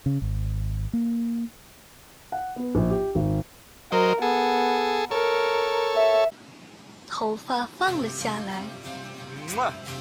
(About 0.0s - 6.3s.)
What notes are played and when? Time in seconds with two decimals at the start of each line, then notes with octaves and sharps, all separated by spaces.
0.06 C#3
0.22 G#1
0.93 A#3
2.32 F#5
2.56 B3
2.75 A#1
2.90 G4
3.15 G#1
3.92 F#3 A#4 C5 D#5
4.22 B3 G#4 A4
5.11 A4 A#4 C#5
5.96 E5